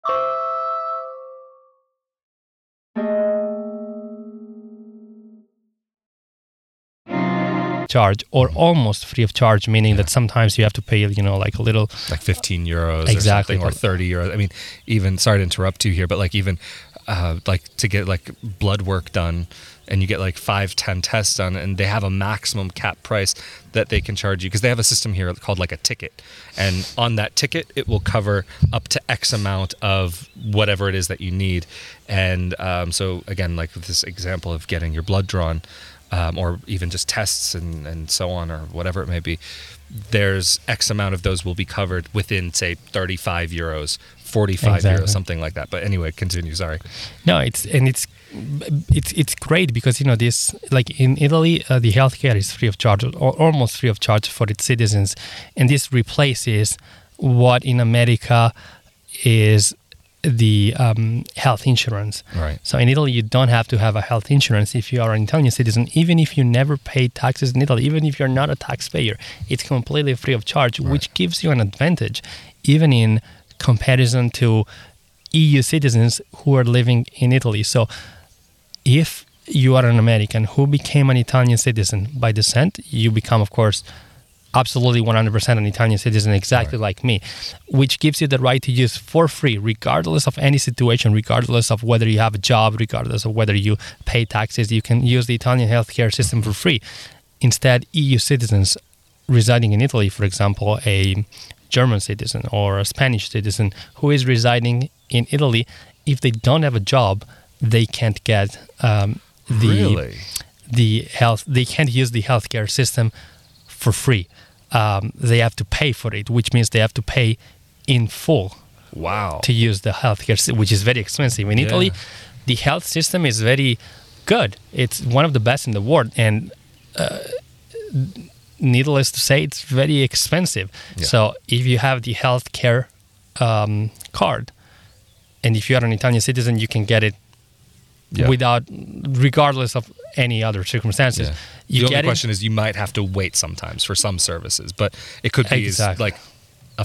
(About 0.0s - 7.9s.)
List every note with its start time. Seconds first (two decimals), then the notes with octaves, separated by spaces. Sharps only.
0.05 C5 E5 C#6 D6
2.95 A3 A#3 G4 G#4 D#5
7.09 C3 E3 F#3 C#4 D#4 F4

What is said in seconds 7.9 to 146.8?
charge or almost free of charge, meaning that sometimes you have to pay, you know, like a little like 15 euros Exactly. or something or 30 euros i mean even sorry to interrupt you here but like even uh, like to get like blood work done and you get like five ten tests done and they have a maximum cap price that they can charge you because they have a system here called like a ticket and on that ticket it will cover up to x amount of whatever it is that you need and um, so again like this example of getting your blood drawn um, or even just tests and, and so on or whatever it may be there's x amount of those will be covered within say 35 euros 45 Exactly. euros, something like that. But anyway, continue. Sorry. No, it's and it's it's it's great because you know this like in Italy uh, the healthcare is free of charge or almost free of charge for its citizens, and this replaces what in America is the um, health insurance. Right. So in Italy, you don't have to have a health insurance if you are an Italian citizen, even if you never pay taxes in Italy, even if you're not a taxpayer. It's completely free of charge, which gives you an advantage, even in comparison to EU citizens who are living in Italy. So if you are an American who became an Italian citizen by descent, you become, of course, absolutely 100% an Italian citizen, exactly like me, which gives you the right to use for free, regardless of any situation, regardless of whether you have a job, regardless of whether you pay taxes, you can use the Italian healthcare system for free. Instead, EU citizens residing in Italy, for example, a German citizen or a Spanish citizen who is residing in Italy, if they don't have a job, they can't get um, the really? the health. They can't use the healthcare system for free. Um, they have to pay for it, which means they have to pay in full Wow. to use the healthcare, which is very expensive. In Yeah. Italy, the health system is very good. It's one of the best in the world, and uh, needless to say, it's very expensive. Yeah. So if you have the healthcare um, card, and if you are an Italian citizen, you can get it Yeah. without, regardless of any other circumstances. Yeah. You the only get it. question is you might have to wait sometimes for some services, but it could be Exactly. like a